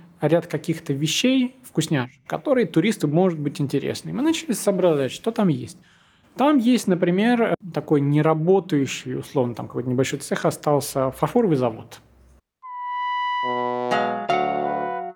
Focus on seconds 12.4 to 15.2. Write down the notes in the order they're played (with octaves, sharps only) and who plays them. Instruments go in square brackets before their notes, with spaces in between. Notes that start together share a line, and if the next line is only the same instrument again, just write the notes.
[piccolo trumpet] B5
[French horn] B2
[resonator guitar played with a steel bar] F#3 G#3 F5
[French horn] D2 [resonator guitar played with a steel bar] F#3 [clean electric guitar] F5 F#5
[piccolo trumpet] B4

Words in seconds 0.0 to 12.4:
ряд каких-то вещей, вкусняшек, которые туристу может быть интересны. Мы начали соображать, что там есть. Там есть, например, такой неработающий, условно, там какой-то небольшой цех остался, фарфоровый завод.